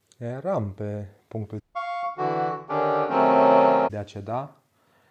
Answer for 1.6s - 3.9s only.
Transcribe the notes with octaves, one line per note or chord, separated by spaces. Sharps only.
F5 C#6
D3 E3 F#4
D3 D#3 C#4 D4 G4
C3 D#3 F#3 A3 C4 C#4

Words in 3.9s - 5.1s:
de a ceda.